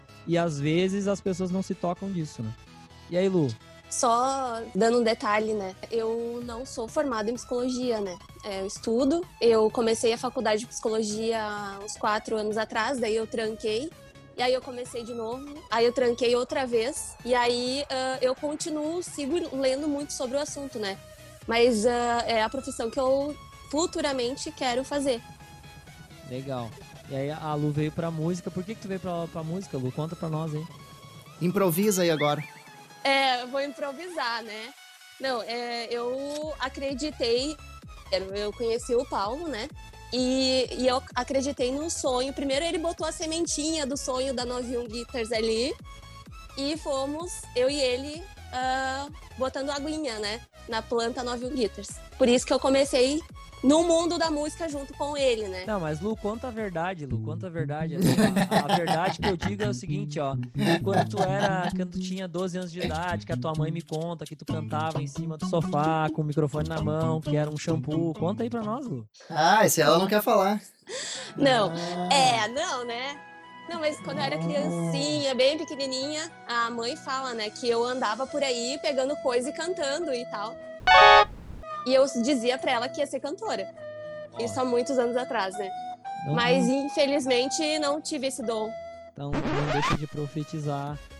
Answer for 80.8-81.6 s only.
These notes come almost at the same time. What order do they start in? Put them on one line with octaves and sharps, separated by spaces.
F#5 A5 C#5 D#5 G#4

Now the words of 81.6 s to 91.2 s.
E eu dizia pra ela que ia ser cantora. Isso há muitos anos atrás, né? Não, mas não. infelizmente não tive esse dom. Então não deixa de profetizar